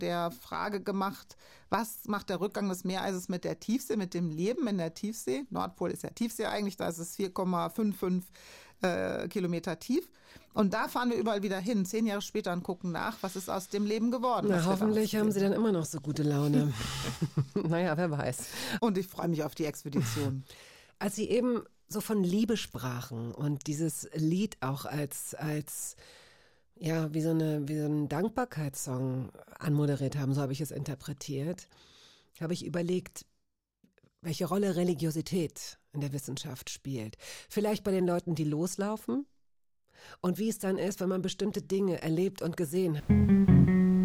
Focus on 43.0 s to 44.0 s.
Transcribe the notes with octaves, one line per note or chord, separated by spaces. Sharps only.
F1 G#3
G3
E2 C#3 F#3
F#3